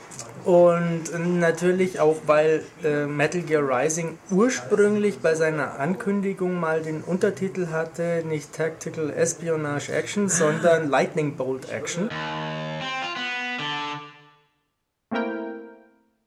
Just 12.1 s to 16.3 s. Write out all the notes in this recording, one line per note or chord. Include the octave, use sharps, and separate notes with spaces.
D#2
C4
F4
B3
D3
A3 A#3 C4 E4 A#4 G5